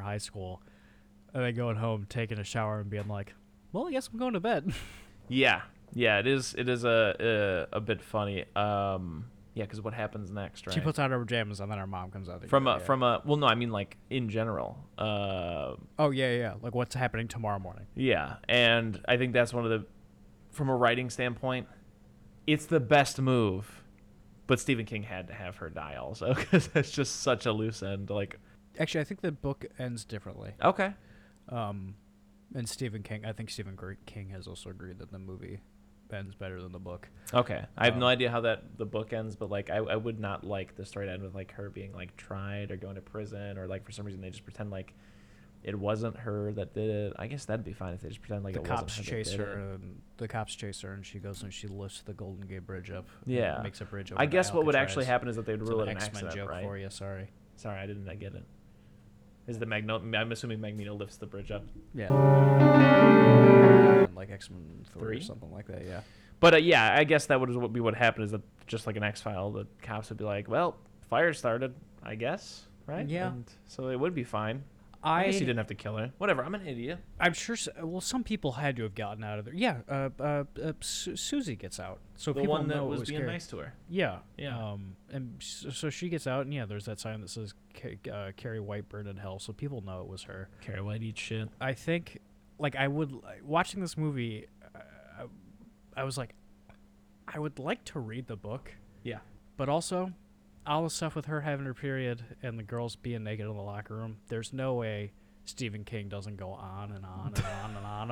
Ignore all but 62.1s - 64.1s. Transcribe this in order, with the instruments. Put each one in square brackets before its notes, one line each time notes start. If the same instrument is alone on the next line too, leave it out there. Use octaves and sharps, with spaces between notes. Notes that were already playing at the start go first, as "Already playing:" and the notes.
Already playing: [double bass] C#3 [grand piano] G3 D4
[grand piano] D4
D4
C#4
G3
A3
[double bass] B2 [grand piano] G3
[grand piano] G3
F#3
G3